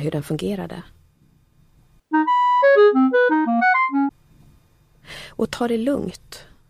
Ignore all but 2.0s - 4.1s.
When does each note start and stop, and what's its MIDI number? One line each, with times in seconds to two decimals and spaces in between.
2.13 2.22 63
2.27 2.62 83
2.63 2.74 73
2.76 2.88 68
2.94 3.06 60
3.13 3.29 71
3.30 3.43 63
3.47 3.58 58
3.61 3.71 78
3.75 3.85 84
3.92 4.06 61